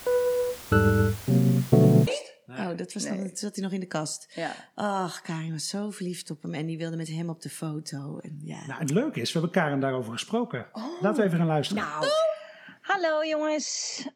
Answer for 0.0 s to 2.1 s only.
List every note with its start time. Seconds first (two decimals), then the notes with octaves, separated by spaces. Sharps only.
0.07 B4
0.71 E2 G#2 G3 A4 E6 F#6
1.28 C3 F#3 A#3
1.72 B2 D3 F3 F#3 A3 B3